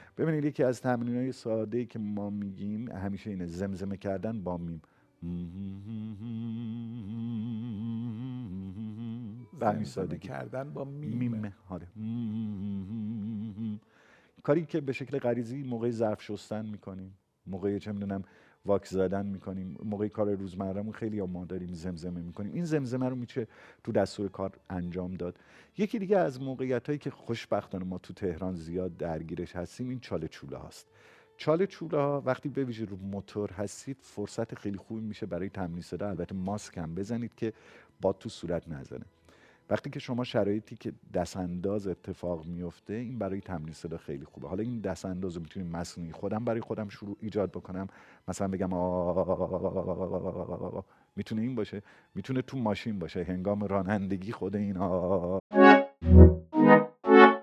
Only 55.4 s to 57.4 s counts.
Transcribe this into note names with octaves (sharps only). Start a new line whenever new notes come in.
G#3 C#4 F#4 C#5
E2 B2 F#3
D#3 G#3 B3 D#4
A3 C#4 F#4 A4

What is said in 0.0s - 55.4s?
ببینید یکی از تمرین های ساده ای که ما میگیم همیشه اینه زمزمه کردن با میم. به همین سادگی. کردن با میم, میمه. آره. کاری که به شکل غریزی موقع ظرف شستن می‌کنیم. موقع چه می‌دونم واکس زدن می‌کنیم. موقع کار روزمرهمون خیلی ما داریم زمزمه می‌کنیم. این زمزمه رو میشه تو دستور کار انجام داد. یکی دیگه از موقعیت هایی که خوشبختانه ما تو تهران زیاد درگیرش هستیم این چاله چوله هاست. چاله چوله ها وقتی به ویژه رو موتور هستید فرصت خیلی خوبی میشه برای تمرین صدا البته ماسک هم بزنید که باد تو صورت نزنه. وقتی که شما شرایطی که دست انداز اتفاق میفته این برای تمرین صدا خیلی خوبه. حالا این دست انداز رو می‌تونیم مصنوعی خودم برای خودم شروع ایجاد بکنم. مثلا بگم می‌تونه این باشه؟ می‌تونه تو ماشین باشه. هنگام رانندگی خود این